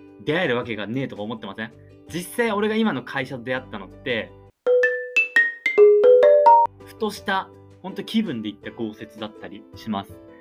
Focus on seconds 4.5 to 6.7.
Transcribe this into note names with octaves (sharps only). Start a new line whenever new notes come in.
B4
A6
E7
A#6
C7
G#4
B4
D5
A#5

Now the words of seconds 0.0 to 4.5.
出会えるわけがねえとか思ってません？実際俺が今の会社と出会ったのって、